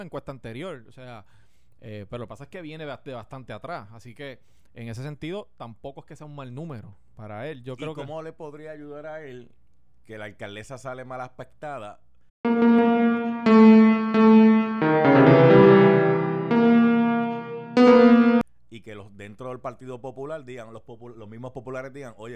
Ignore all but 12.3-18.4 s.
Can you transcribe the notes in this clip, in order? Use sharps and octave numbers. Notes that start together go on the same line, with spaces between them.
A#3
A#3
A#3
A3
A3
D#3
C#3
C3
E3
G3
A#3
B3
A#3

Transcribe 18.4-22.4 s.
y que los dentro del Partido Popular digan, los, popu- los mismos populares digan, oye,